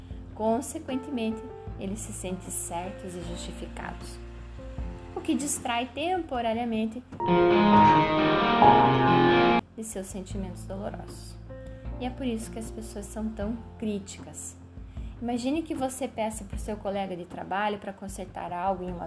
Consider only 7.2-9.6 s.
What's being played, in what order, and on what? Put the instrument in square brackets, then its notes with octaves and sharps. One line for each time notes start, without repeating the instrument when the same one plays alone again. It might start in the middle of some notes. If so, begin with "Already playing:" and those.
Already playing: [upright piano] A#5
[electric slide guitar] F3
G#3
[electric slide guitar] D#3 [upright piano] A#5
[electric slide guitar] D#3
G3
A#3
[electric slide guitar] C3 [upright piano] G#5
[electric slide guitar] C3
F3
A#3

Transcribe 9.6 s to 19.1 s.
de seus sentimentos dolorosos. E é por isso que as pessoas são tão críticas. Imagine que você peça para o seu colega de trabalho para consertar algo em uma